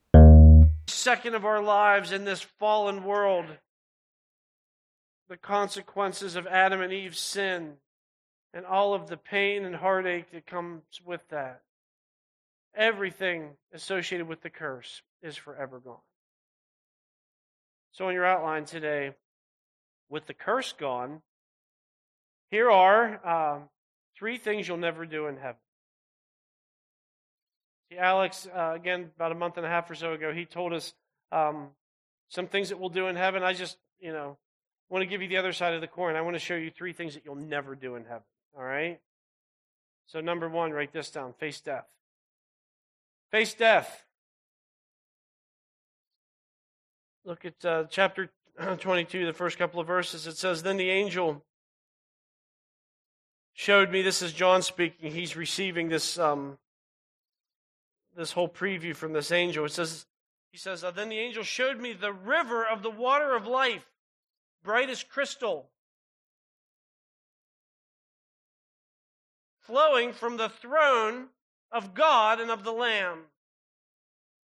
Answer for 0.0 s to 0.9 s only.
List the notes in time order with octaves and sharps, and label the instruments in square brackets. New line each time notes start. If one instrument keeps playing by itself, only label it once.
[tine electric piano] D#2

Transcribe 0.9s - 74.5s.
second of our lives in this fallen world, the consequences of Adam and Eve's sin, and all of the pain and heartache that comes with that. Everything associated with the curse is forever gone. So, in your outline today, with the curse gone, here are um, Three things you'll never do in heaven. See, Alex, uh, again, about a month and a half or so ago, he told us um, some things that we'll do in heaven. I just, you know, want to give you the other side of the coin. I want to show you three things that you'll never do in heaven. All right? So, number one, write this down face death. Face death. Look at uh, chapter 22, the first couple of verses. It says, Then the angel showed me this is John speaking. He's receiving this um, this whole preview from this angel. It says he says, uh, then the angel showed me the river of the water of life, bright as crystal, flowing from the throne of God and of the Lamb